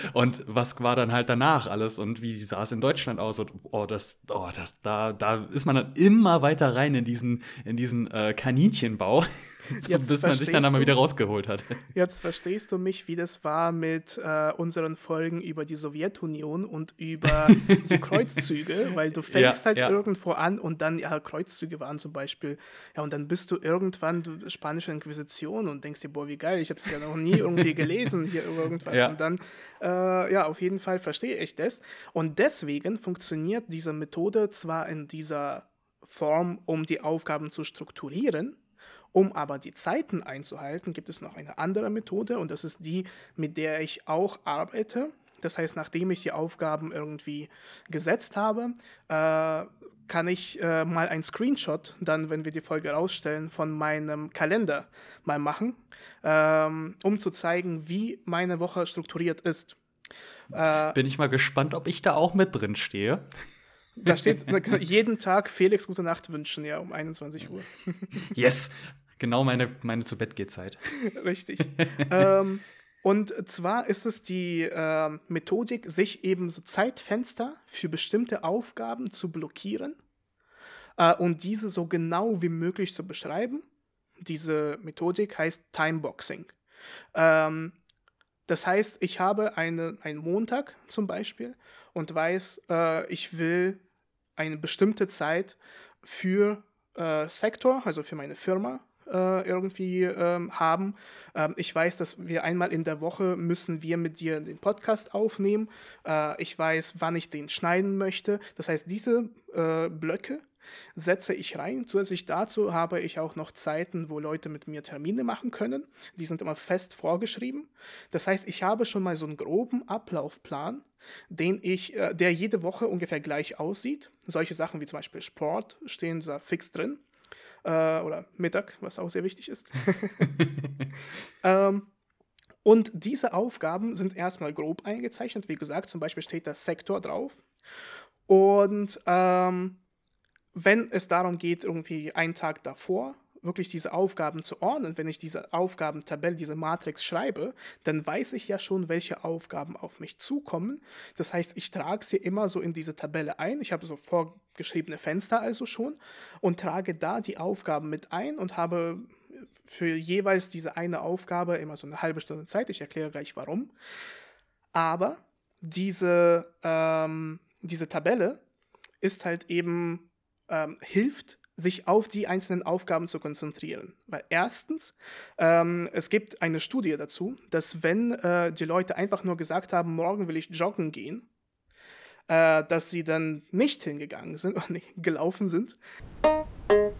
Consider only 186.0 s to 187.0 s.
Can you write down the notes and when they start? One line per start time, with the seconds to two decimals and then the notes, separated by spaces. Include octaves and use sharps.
186.24 D#4
186.70 G#3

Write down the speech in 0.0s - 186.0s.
und was war dann halt danach alles und wie sah es in Deutschland aus? Und oh, das, oh, das, da, da ist man dann immer weiter rein in diesen, in diesen äh, Kaninchenbau. Jetzt bis man sich dann einmal wieder rausgeholt hat. Jetzt verstehst du mich, wie das war mit äh, unseren Folgen über die Sowjetunion und über die Kreuzzüge, weil du fängst ja, halt ja. irgendwo an und dann, ja, Kreuzzüge waren zum Beispiel, ja, und dann bist du irgendwann du, spanische Inquisition und denkst dir, boah, wie geil, ich habe es ja noch nie irgendwie gelesen hier irgendwas. Ja. Und dann, äh, ja, auf jeden Fall verstehe ich das. Und deswegen funktioniert diese Methode zwar in dieser Form, um die Aufgaben zu strukturieren, um aber die Zeiten einzuhalten, gibt es noch eine andere Methode und das ist die, mit der ich auch arbeite. Das heißt, nachdem ich die Aufgaben irgendwie gesetzt habe, äh, kann ich äh, mal einen Screenshot, dann, wenn wir die Folge rausstellen, von meinem Kalender mal machen, ähm, um zu zeigen, wie meine Woche strukturiert ist. Äh, Bin ich mal gespannt, ob ich da auch mit drin stehe. Da steht jeden Tag Felix gute Nacht wünschen, ja, um 21 Uhr. yes, genau meine, meine zu Bett geht Zeit. Richtig. ähm, und zwar ist es die äh, Methodik, sich eben so Zeitfenster für bestimmte Aufgaben zu blockieren äh, und diese so genau wie möglich zu beschreiben. Diese Methodik heißt Timeboxing. Ähm, das heißt, ich habe eine, einen Montag zum Beispiel und weiß, äh, ich will eine bestimmte Zeit für äh, Sektor, also für meine Firma, äh, irgendwie ähm, haben. Ähm, ich weiß, dass wir einmal in der Woche müssen wir mit dir den Podcast aufnehmen. Äh, ich weiß, wann ich den schneiden möchte. Das heißt, diese äh, Blöcke setze ich rein. Zusätzlich dazu habe ich auch noch Zeiten, wo Leute mit mir Termine machen können. Die sind immer fest vorgeschrieben. Das heißt, ich habe schon mal so einen groben Ablaufplan, den ich, äh, der jede Woche ungefähr gleich aussieht. Solche Sachen wie zum Beispiel Sport stehen da fix drin. Äh, oder Mittag, was auch sehr wichtig ist. ähm, und diese Aufgaben sind erstmal grob eingezeichnet. Wie gesagt, zum Beispiel steht das Sektor drauf. Und ähm, wenn es darum geht, irgendwie einen Tag davor wirklich diese Aufgaben zu ordnen, wenn ich diese Aufgabentabelle, diese Matrix schreibe, dann weiß ich ja schon, welche Aufgaben auf mich zukommen. Das heißt, ich trage sie immer so in diese Tabelle ein. Ich habe so vorgeschriebene Fenster also schon und trage da die Aufgaben mit ein und habe für jeweils diese eine Aufgabe immer so eine halbe Stunde Zeit. Ich erkläre gleich warum. Aber diese, ähm, diese Tabelle ist halt eben ähm, hilft, sich auf die einzelnen Aufgaben zu konzentrieren. Weil erstens, ähm, es gibt eine Studie dazu, dass wenn äh, die Leute einfach nur gesagt haben, morgen will ich joggen gehen, äh, dass sie dann nicht hingegangen sind oder nicht gelaufen sind.